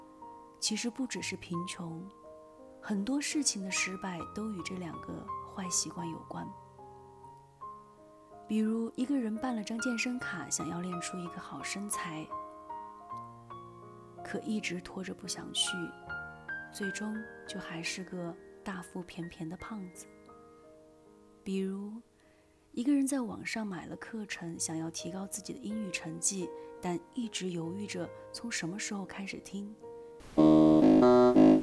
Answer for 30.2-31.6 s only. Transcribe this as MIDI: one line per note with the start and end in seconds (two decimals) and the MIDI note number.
30.37 30.80 39
30.81 31.00 32
31.01 31.29 47
31.35 31.54 32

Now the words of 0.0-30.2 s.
其实不只是贫穷。很多事情的失败都与这两个坏习惯有关。比如，一个人办了张健身卡，想要练出一个好身材，可一直拖着不想去，最终就还是个大腹便便的胖子。比如，一个人在网上买了课程，想要提高自己的英语成绩，但一直犹豫着从什么时候开始听。